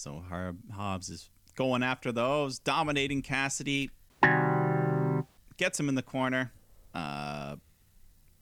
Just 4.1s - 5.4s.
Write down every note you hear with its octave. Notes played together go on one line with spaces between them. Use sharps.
C3 D#3 G3 C4 F#4 G#5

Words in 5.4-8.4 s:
gets him in the corner. Uh,